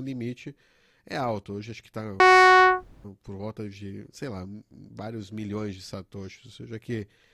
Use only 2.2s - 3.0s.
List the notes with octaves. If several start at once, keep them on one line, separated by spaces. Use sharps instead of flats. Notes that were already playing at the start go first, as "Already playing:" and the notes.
Already playing: F#4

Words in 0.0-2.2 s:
limite é alto. Hoje acho que está